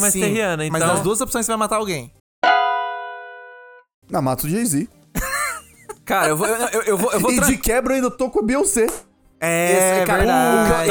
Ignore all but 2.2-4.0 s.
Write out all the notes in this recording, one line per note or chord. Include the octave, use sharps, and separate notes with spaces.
G#4 B4 F5 F#5 B5